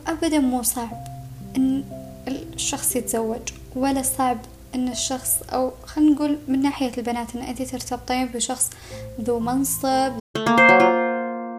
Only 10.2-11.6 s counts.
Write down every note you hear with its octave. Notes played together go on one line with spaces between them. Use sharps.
A3
A#3
C5
F#3
F4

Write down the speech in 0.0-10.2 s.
أبدا مو صعب أن الشخص يتزوج ولا صعب أن الشخص أو خلينا نقول من ناحية البنات أن أنت ترتبطين بشخص ذو منصب